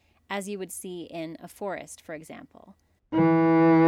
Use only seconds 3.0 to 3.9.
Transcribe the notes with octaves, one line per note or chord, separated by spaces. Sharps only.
E3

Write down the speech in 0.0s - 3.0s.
as you would see in a forest, for example.